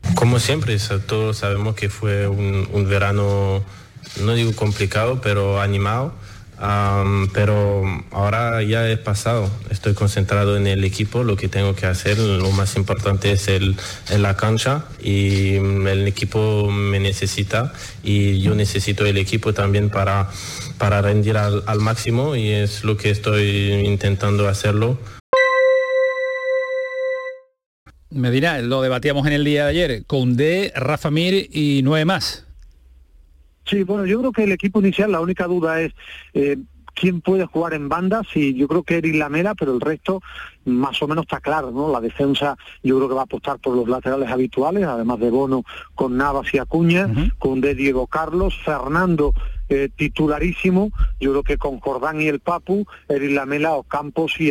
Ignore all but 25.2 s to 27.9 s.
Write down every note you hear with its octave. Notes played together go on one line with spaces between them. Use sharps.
C5 B6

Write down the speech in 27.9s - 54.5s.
Me dirá, lo debatíamos en el día de ayer, con D, Rafa Mir y nueve más. Sí, bueno, yo creo que el equipo inicial, la única duda es eh, quién puede jugar en banda, sí, yo creo que Eric Lamela, pero el resto más o menos está claro, ¿no? La defensa yo creo que va a apostar por los laterales habituales, además de Bono con Navas y Acuña, con de Diego Carlos, Fernando eh, titularísimo, yo creo que con Jordán y el Papu, Eric Lamela o Campos y